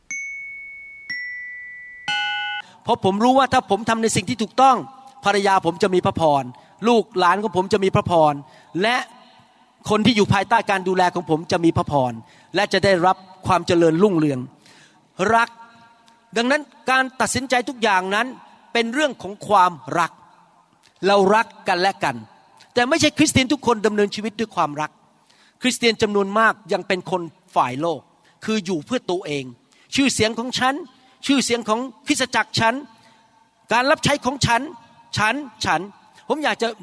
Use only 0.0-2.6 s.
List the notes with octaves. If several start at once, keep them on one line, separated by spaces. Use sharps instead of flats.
C#7
B6
G#5 F#6 C7 E7 F#7 G7